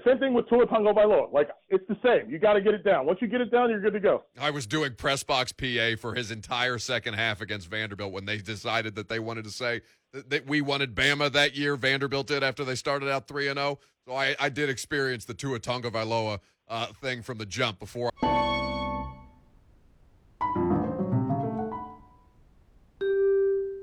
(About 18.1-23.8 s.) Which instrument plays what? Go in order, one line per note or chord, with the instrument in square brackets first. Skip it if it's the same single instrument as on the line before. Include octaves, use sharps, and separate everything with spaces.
[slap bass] C2 B3 [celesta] E4 D5 F#7 [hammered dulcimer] A5 D6 [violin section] C#6
[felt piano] B5
F2
A1
C5
F#3
C3
C#3
A3
F#5
B5
[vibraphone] G4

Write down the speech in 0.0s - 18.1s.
Same thing with Tua Tagovailoa. Like it's the same. You got to get it down. Once you get it down, you're good to go. I was doing press box PA for his entire second half against Vanderbilt when they decided that they wanted to say that, we wanted Bama that year. Vanderbilt did after they started out three and zero. Oh. So I, I did experience the Tua Tagovailoa uh, thing from the jump before.